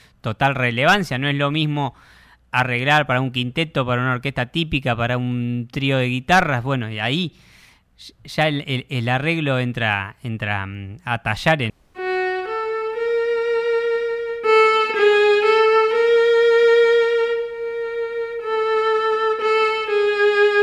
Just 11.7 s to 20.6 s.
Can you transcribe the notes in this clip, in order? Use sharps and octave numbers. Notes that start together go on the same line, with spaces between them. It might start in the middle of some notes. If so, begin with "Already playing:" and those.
F#4
A4
A#4
A4
G#4
A4
A#4
A#4
A4
A4
G#4